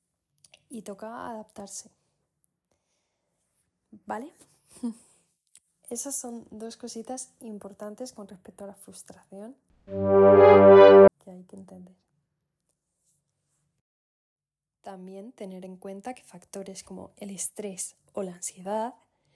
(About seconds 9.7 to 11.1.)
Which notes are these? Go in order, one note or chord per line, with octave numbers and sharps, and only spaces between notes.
G2 G3
G#4
B4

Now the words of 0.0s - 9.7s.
Y toca adaptarse. ¿Vale? Esas son dos cositas importantes con respecto a la frustración